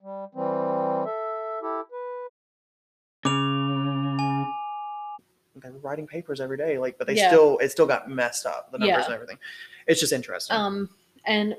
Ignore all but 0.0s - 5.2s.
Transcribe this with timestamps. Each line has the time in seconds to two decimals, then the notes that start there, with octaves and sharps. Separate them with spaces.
0.01 G3
0.35 E3 G3 C4
1.05 A4 E5
1.62 E4 G4 A4
1.92 B4
3.25 C#3 D6 F7
4.19 G#5